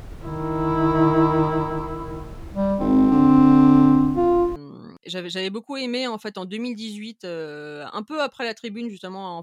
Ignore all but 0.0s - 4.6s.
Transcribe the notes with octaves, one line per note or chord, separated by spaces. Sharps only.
D#3 E4
G3
G#1 C4
D3
F4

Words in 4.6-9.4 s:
j'avais j'avais beaucoup aimé en fait en 2018, un peu après la tribune justement en